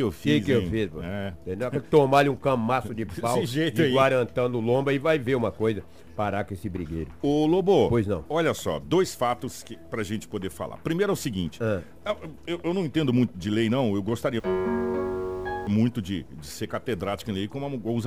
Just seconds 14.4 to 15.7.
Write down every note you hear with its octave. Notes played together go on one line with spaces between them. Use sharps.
F#2
A#3
C#4
G#5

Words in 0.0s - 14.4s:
eu O fiz, que, que eu hein?" fiz, pô? É. Entendeu? Tomar-lhe um camaço de pau jeito de aí. Guarantã no lomba e vai ver uma coisa. Parar com esse brigueiro. Ô Lobo, Pois não. olha só, dois fatos que, pra gente poder falar. Primeiro é o seguinte, Ah. Eu, eu não entendo muito de lei não, eu gostaria